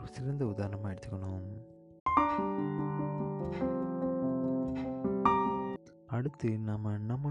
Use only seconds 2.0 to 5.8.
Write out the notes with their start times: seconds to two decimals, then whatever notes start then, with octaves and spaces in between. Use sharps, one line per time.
2.06 C6
2.17 D4 A#5 D6
2.38 G3
2.58 D3
2.79 D3
2.99 D4
3.20 G3
3.40 F3
3.61 C4
3.82 F3
4.02 C4
4.22 C3
4.43 C3
4.63 C3
4.84 C4
5.04 G3
5.25 G3 A#5 D6
5.46 G3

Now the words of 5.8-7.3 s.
அடுத்து நம்ம நம்ம